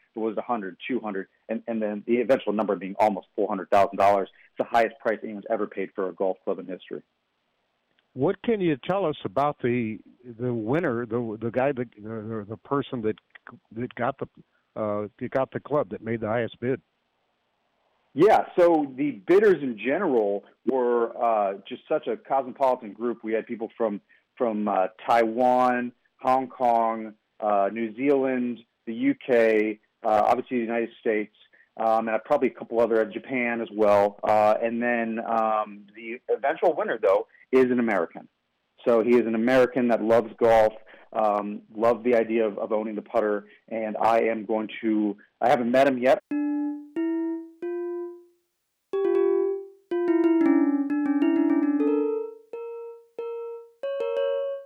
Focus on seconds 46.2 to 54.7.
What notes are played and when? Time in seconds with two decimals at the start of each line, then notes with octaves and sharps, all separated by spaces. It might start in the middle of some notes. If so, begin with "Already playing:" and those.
46.31 D4
46.96 E4
47.62 F4
48.93 G4
49.05 F4
49.15 G4
49.91 F4
50.08 E4
50.24 E4
50.41 D4
50.46 C#4
50.90 D4
51.06 C#4
51.22 E4
51.36 D4
51.50 C#4
51.63 D4
51.80 A4
51.87 A#4
52.53 A#4
53.19 A#4
53.83 C#5
54.00 A#4
54.17 C#5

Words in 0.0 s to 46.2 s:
It was a hundred, two hundred, and and then the eventual number being almost four hundred thousand dollars. It's the highest price anyone's ever paid for a golf club in history. What can you tell us about the the winner, the the guy, the the, the person that that got the uh, that got the club that made the highest bid? Yeah, so the bidders in general were uh, just such a cosmopolitan group. We had people from from uh, Taiwan, Hong Kong, uh, New Zealand, the UK, uh, obviously the United States, um, and probably a couple other, Japan as well. Uh, and then um, the eventual winner, though, is an American. So he is an American that loves golf, um, loves the idea of, of owning the putter, and I am going to. I haven't met him yet.